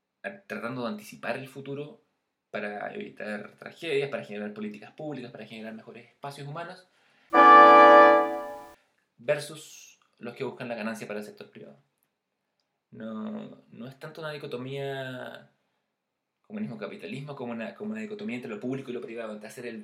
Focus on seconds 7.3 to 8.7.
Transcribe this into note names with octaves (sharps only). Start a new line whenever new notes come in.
D3 B3 C#4 E4 D5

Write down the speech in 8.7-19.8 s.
versus los que buscan la ganancia para el sector privado. No, no es tanto una dicotomía comunismo-capitalismo como una, como una dicotomía entre lo público y lo privado, entre hacer el